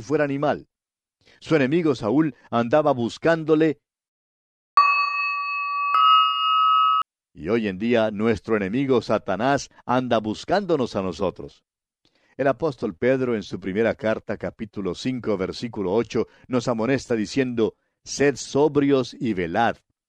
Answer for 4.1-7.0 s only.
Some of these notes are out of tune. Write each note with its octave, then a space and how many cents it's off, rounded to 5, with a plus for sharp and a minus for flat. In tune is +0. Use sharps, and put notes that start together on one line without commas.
D6 -45
D#6 +45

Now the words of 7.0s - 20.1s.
y hoy en día nuestro enemigo Satanás anda buscándonos a nosotros. El apóstol Pedro en su primera carta capítulo 5 versículo 8 nos amonesta diciendo, Sed sobrios y velad,